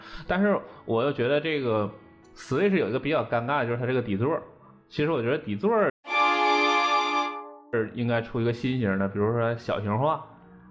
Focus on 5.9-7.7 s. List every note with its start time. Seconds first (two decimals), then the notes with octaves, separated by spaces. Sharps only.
6.09 D4 F4 G#4 D6
6.45 D6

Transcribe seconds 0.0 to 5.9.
但是我又觉得这个 Switch 有一个比较尴尬的就是它这个底座，其实我觉得底座